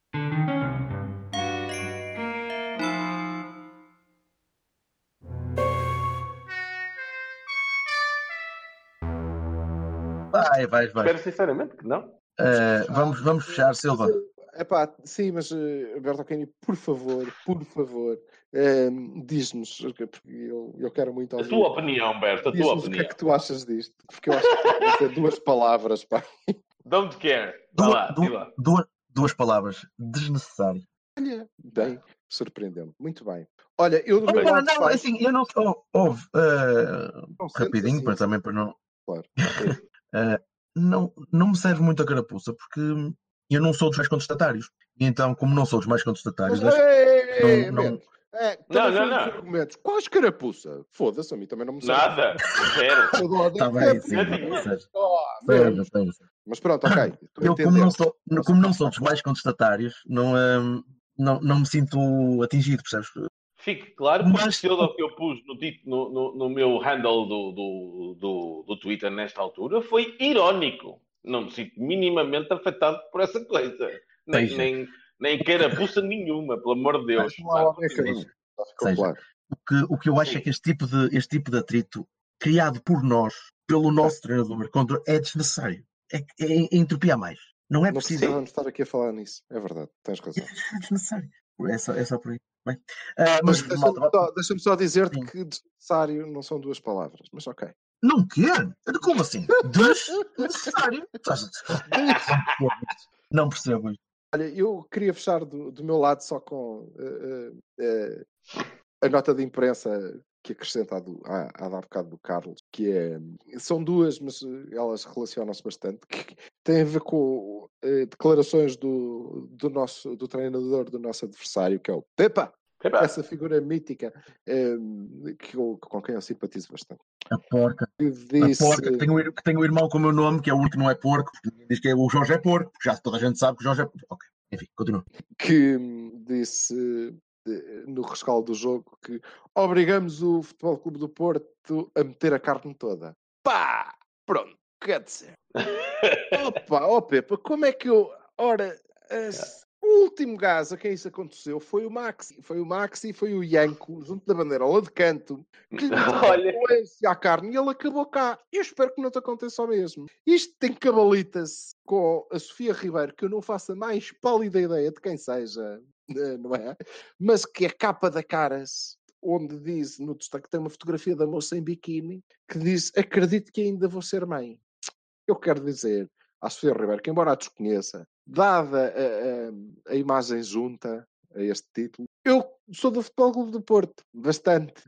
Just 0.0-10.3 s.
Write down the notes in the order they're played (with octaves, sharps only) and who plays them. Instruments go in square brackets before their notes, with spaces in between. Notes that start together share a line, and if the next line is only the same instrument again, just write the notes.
[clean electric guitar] D3
D#3
C#4
C2
G2
[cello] G2 F#4 [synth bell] F5
[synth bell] D#5 C7 D7
[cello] A#3
[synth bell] E5
[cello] F3 [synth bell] D#4 B5 E6
[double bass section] F2 B2
[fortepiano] C5 [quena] C#6
[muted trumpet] F#4
C5
C#6
D5
E5
[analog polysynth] E2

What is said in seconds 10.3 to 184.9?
Vai, vai, vai. Espero sinceramente que não. Eh, vamos, vamos fechar, Silva. É pá, sim, mas uh, Bertolini, por favor, por favor, ehm, diz-nos, porque eu, eu quero muito A ouvir. tua opinião, Berto, a tua Diz-nos o que é opinião. que tu achas disto, porque eu acho que ser duas palavras, pá. Don't care. Vá Du- lá, du- lá. duas, duas palavras. Desnecessário. Olha, bem, surpreendeu-me. Muito bem. Olha, eu do meu Opa, lado não, faço- assim, eu não. Oh, não sentes rapidinho, assim, para, também para não. Claro. Eh, não, não me serve muito a carapuça, porque eu não sou dos mais contestatários. E então, como não sou dos mais contestatários, Mas, ei, ei, não- menos. É, Não, não, não. argumentos. Quais carapuça? Foda-se, a mim também não me serve. Nada. Zero. Está é bem, sim. Oh. Mas pronto, ok. Eu, como não, sou, como não sou dos mais contestatários, não, hum, não, não me sinto atingido, percebes? Fique claro que Mas- o pseudo que eu pus no, no, no meu handle do, do, do, do Twitter nesta altura foi irónico. Não me sinto minimamente afetado por essa coisa. Nem, Seja. nem, nem carapuça nenhuma, pelo amor de Deus. Lá Seja. claro. O que, o que eu acho Sim. é que este tipo, de, este tipo de atrito, criado por nós, pelo nosso treinador, contra, é desnecessário. É, é, é entropia mais. Não é Não preciso. precisávamos estar aqui a falar nisso. É verdade, tens razão. É desnecessário. É só, é só por aí. Bem, ah, Mas mas, deixa-me só, deixa-me só dizer-te que desnecessário não são duas palavras, mas ok. não quer? Como assim? Desnecessário? Não percebo isto. Olha, eu queria fechar do, do meu lado só com eh, eh, a nota de imprensa que acrescenta à, do, da bocado do Carlos, que é. São duas, mas elas relacionam-se bastante, que tem a ver com eh, declarações do, do nosso do treinador do nosso adversário, que é o Pepa, Epá, essa figura mítica eh, que eu- com quem eu simpatizo bastante. A porca. Que A disse, porca. Que tem, um, ir- que tem um irmão com o meu nome, que é o único que não é porco, porque diz que é o Jorge é porco, porque já toda a gente sabe que o Jorge é porco. Ok, enfim, continua. que hum, disse eh, no rescaldo do jogo que obrigamos o Futebol Clube do Porto a meter a carne toda. Pá! Pronto, quer dizer. Opa, ó Pepa, como é que eu. Ora, o último gajo a quem isso aconteceu foi o Maxi. Foi o Maxi e foi o Yanko, junto da bandeirola de canto, que lhe violência à carne e ele acabou cá. Eu espero que não te aconteça o mesmo. Isto tem cabalita-se com a Sofia Ribeiro, que eu não faço a mais pálida ideia de quem seja, eh, não é? Mas que é capa da caras, onde diz no destaque tem uma fotografia da moça em biquíni que diz: Acredito que ainda vou ser mãe. Eu quero dizer à Sofia Ribeiro que, embora a desconheça, dada a, a- a imagem junta a este título, eu sou do Futebol Clube do Porto, bastante.